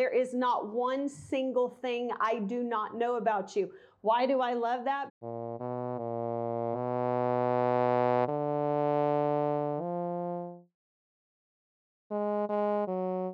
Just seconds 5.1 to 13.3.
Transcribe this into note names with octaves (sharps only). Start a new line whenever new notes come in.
A#2
B2
A#2
B2
D3
F3
G#3
G#3
F#3